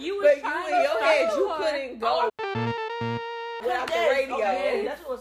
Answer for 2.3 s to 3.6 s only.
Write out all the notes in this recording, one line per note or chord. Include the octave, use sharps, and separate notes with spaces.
A4
G4
A#2 A4
A#4
A4
A#4
A#2